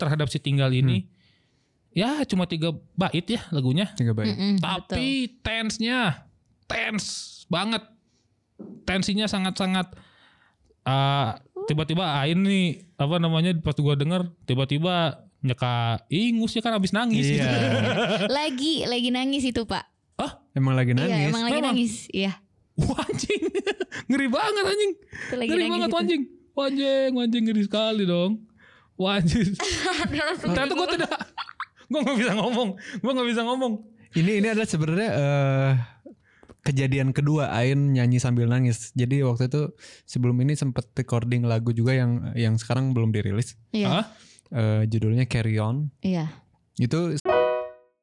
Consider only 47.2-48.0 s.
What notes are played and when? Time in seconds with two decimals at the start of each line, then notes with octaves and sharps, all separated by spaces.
47.25 F#4
47.29 D#5
47.32 B4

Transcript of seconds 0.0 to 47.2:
terhadap si Tinggal ini. Ya cuma tiga bait ya lagunya. Tiga baik. Mm, Tapi tense-nya tense banget. Tensinya sangat-sangat ah, tiba-tiba Ain nih apa namanya pas gua denger tiba-tiba nyeka ingus ya kan habis nangis Iya. gitu. lagi lagi nangis itu pak. Ah, Emang lagi nangis. Iya emang lagi Memang. nangis. Iya. wah, anjing. ngeri banget anjing. Itu lagi ngeri nangis banget itu. anjing. Wah, Anjing, anjing ngeri sekali dong. Wah, anjing. Ternyata gua tidak gua nggak bisa ngomong. Gua nggak bisa ngomong. Ini ini adalah sebenarnya eh, kejadian kedua Ain nyanyi sambil nangis. Jadi waktu itu sebelum ini sempet recording lagu juga yang yang sekarang belum dirilis. Iya. Hah? Eh, judulnya Carry On. Iya. Itu